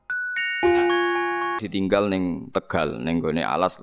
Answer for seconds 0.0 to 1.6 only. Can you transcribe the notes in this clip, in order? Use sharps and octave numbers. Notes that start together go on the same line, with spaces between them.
F#6
A#6 C#7 F7
F4 G#5
C#6 G#6
G#5
C#6